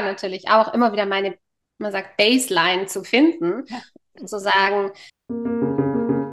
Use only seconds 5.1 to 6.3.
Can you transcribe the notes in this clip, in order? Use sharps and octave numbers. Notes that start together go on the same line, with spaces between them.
A#3
A#3
C#3
C#3
A#3
C#3